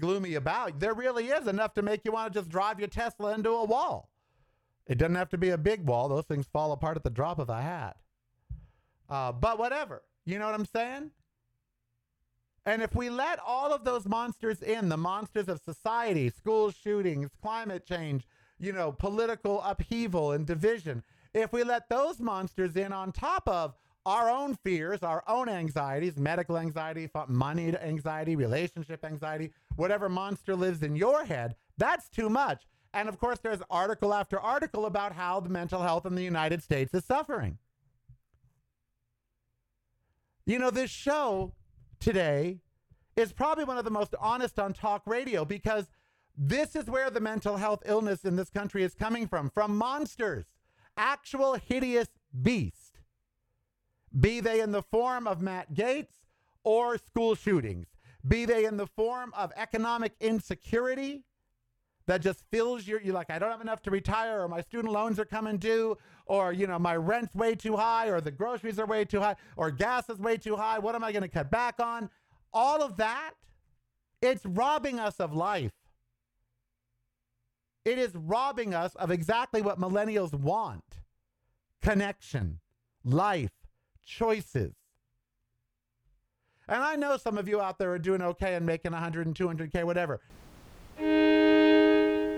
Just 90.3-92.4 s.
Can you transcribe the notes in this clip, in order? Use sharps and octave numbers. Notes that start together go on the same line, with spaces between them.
D#4 G#4